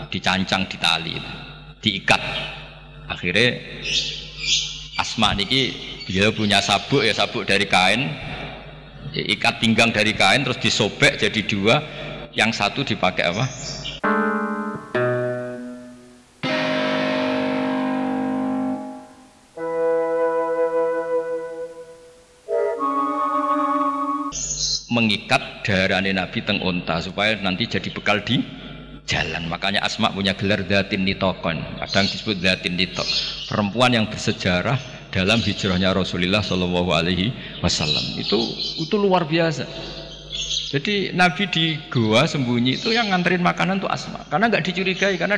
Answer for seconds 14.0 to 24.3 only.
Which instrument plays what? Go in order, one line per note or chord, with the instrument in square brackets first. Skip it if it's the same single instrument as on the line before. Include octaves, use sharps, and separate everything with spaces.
[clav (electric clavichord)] G#3 A3 D4
[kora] B2
[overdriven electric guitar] C4 D#4
[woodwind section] E3 B4
[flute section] G#4 A#4 D5 E5
C#4 D4 C#6 D#6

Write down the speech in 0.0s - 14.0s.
dicancang di tali diikat. Akhirnya asma niki dia punya sabuk ya sabuk dari kain. Ikat pinggang dari kain terus disobek jadi dua. Yang satu dipakai apa?